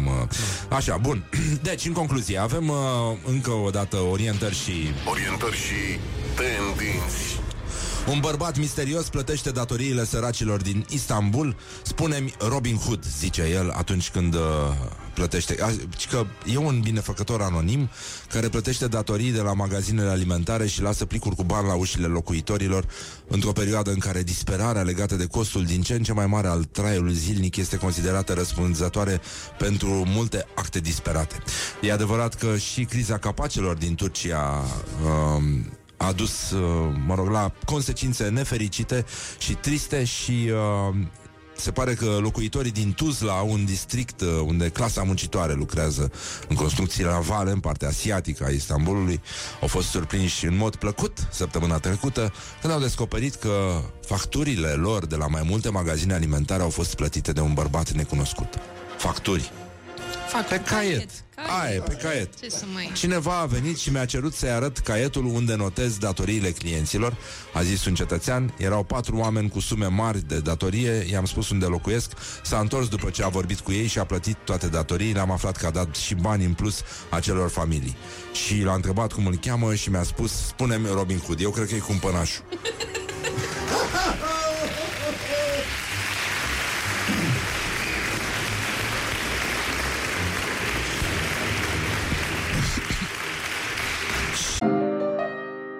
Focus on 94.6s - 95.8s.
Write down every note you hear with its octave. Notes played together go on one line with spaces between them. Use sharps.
C3 D#3 G#3 F5
D5
D5
D#5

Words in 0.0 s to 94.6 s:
uh. Așa, bun Deci, în concluzie, avem uh, încă o dată orientări și Orientări și tendinți. Un bărbat misterios plătește datoriile săracilor din Istanbul Spune-mi Robin Hood, zice el atunci când uh, plătește. A, ci Că e un binefăcător anonim Care plătește datorii de la magazinele alimentare Și lasă plicuri cu bani la ușile locuitorilor Într-o perioadă în care disperarea legată de costul din ce în ce mai mare al traiului zilnic Este considerată răspunzătoare pentru multe acte disperate. E adevărat că și criza capacelor din Turcia uh, a dus, uh, mă rog, la consecințe nefericite și triste și uh, se pare că locuitorii din Tuzla, un district uh, unde clasa muncitoare lucrează în construcții navale, în partea asiatică a Istanbulului, au fost surprinși în mod plăcut săptămâna trecută când au descoperit că facturile lor de la mai multe magazine alimentare au fost plătite de un bărbat necunoscut. Facturi. Fac Pe caiet. caiet. Aia e, pe caiet. Ce să mai... Cineva a venit și mi-a cerut să-i arăt caietul unde notez datoriile clienților. A zis un cetățean, erau patru oameni cu sume mari de datorie, i-am spus unde locuiesc, s-a întors după ce a vorbit cu ei și a plătit toate datoriile, am aflat că a dat și bani în plus acelor familii. Și l-a întrebat cum îl cheamă și mi-a spus, spune-mi Robin Hood, eu cred că e cumpănașul.